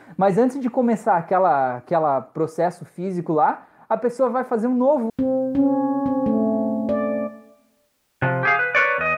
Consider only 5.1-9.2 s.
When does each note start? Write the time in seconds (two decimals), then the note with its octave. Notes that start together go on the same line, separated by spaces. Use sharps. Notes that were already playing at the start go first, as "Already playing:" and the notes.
5.19 C4
5.55 C#4
6.06 C4
6.26 A3
6.89 D5
8.22 C3 F3
8.43 G4 G#4 F5
8.59 B4
8.75 A#4 B4 C#5 D5
8.98 E2 D#5